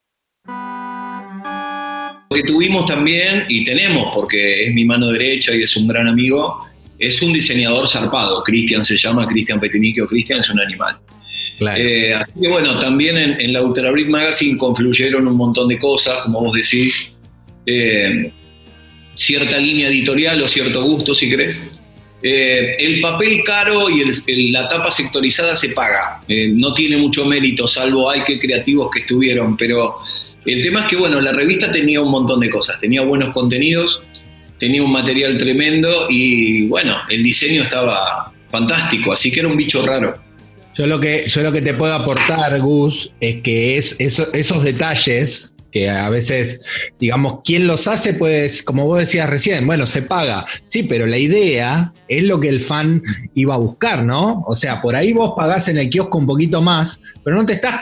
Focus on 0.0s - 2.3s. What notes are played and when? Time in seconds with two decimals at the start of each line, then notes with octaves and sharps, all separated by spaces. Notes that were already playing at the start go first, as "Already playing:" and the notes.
0.48 G3 B3
1.45 D4 G#5